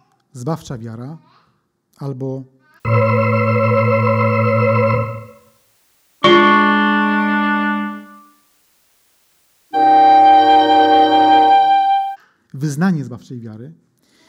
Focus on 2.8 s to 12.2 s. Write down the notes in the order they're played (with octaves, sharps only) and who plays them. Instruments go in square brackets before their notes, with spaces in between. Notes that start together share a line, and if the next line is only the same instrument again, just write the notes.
[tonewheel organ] A2 B4 C#5 C6 E6
[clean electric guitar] G#3 [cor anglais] D4 [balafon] F4 D5 [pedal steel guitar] C#6
[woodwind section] F#2 A#2 D#4 [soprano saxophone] G5